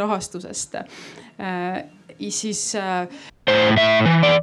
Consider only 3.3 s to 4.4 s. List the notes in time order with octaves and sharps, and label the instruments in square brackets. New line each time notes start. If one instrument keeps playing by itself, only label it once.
[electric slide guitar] A2 C5
A2 E5
E3
D5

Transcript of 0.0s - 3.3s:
rahastusest äh,. siis äh,